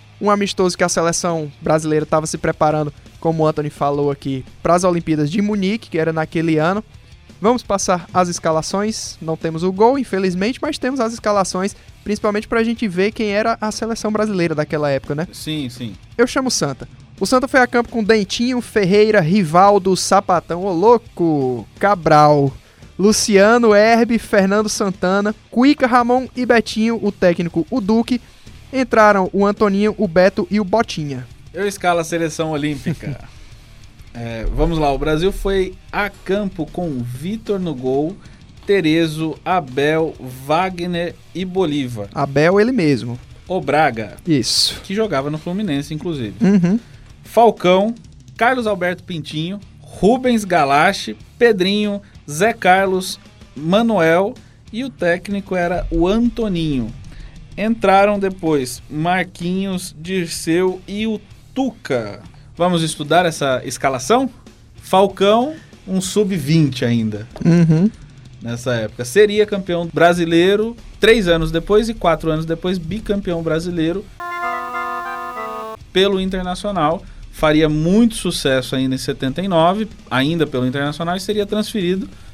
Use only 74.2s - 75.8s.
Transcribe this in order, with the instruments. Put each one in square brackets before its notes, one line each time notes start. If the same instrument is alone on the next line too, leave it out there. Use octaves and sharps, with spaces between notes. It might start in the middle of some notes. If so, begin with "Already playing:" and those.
Already playing: [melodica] F4
F5
B3 F5
E5
F4 F5
B3 G5
A3 E5